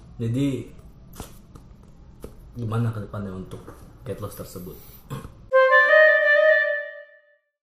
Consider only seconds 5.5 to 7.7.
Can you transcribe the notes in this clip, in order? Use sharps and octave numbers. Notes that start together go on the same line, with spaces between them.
C5
D5
D#5
D5
D5
D#5
D5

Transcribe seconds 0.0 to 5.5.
Jadi gimana ke depannya untuk get lost tersebut?